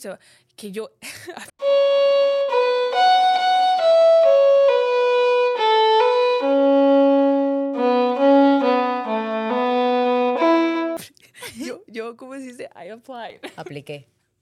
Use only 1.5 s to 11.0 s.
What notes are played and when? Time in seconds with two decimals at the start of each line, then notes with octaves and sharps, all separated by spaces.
1.63 C#5
2.51 B4
2.95 F#5
3.37 F#5
3.81 E5
4.26 C#5
4.69 B4
5.57 A4
6.00 B4
6.44 C#4
7.76 B3
8.19 C#4
8.63 B3
9.08 A3
9.50 B3
10.38 E4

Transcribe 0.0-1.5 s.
se va. Que yo,